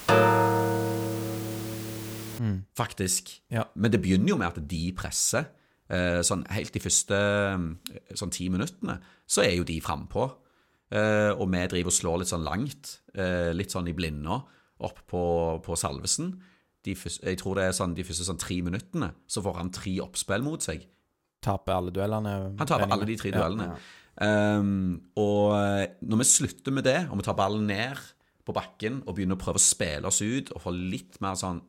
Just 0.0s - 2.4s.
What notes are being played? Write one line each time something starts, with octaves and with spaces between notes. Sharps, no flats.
A2 F#3 A#3 D#5 A5